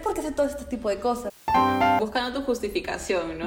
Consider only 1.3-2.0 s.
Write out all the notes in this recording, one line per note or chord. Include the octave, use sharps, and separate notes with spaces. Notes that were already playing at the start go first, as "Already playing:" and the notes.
A5
G2 G3 C4 G5 C6
F5 A5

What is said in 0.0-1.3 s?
porque hace todo este tipo de cosas.